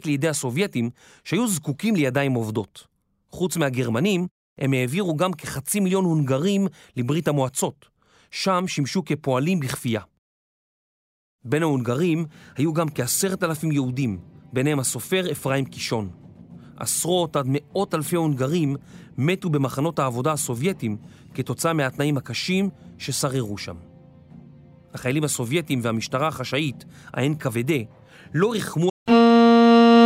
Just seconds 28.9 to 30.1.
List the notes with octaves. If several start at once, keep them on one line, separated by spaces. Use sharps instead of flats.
A#3